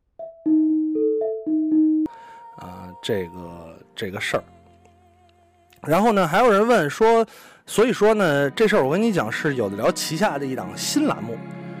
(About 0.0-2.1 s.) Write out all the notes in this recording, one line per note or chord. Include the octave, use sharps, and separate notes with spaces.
E5
D#4
D#4
A4
E5
D#4
D#4